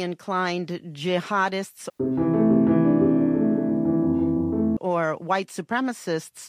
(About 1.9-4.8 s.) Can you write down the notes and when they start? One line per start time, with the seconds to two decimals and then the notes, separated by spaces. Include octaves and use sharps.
1.99 C3
2.17 E3
2.34 A3
2.50 C3
2.67 E3
2.84 D4
3.01 C3
3.18 D4
3.34 A3
3.51 A3
3.68 E3
3.85 E3
4.02 F2
4.19 E3
4.35 F2
4.52 A3